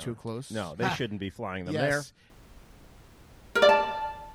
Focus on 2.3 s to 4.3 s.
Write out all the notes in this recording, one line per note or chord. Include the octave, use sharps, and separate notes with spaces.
A#4
D5
A5